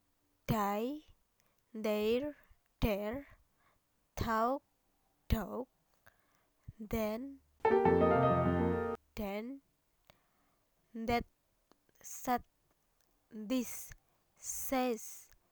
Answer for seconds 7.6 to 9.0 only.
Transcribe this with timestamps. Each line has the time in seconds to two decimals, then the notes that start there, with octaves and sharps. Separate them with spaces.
7.65 A4
7.70 A#3 G4
7.85 F2 A4
8.01 A#3 D#5
8.11 C3 F5
8.23 D#5
8.30 F2
8.45 F2
8.60 A#3